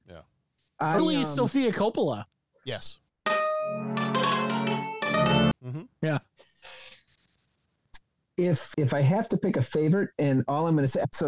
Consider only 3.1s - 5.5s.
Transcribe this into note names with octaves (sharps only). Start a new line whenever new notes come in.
D#5
C#3 F#3 A3
D5
C5
C#5
C5
A#4
A4
D2 C#3 F3 A3 D4 D5
D#5
A4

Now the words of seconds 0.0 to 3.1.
Yeah. I, Early um, Sofia Coppola. Yes.